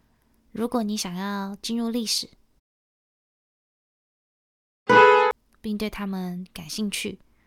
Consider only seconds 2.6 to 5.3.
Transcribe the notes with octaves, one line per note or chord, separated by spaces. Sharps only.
G#4 A4 B4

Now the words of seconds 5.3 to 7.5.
并对他们感兴趣